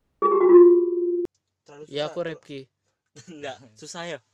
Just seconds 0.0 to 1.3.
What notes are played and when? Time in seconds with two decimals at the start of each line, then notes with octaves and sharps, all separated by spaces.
0.22 G#4
0.31 G4
0.41 F#4
0.49 F4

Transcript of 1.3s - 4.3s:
Terlalu ya susah. aku Repki Enggak, susah ya.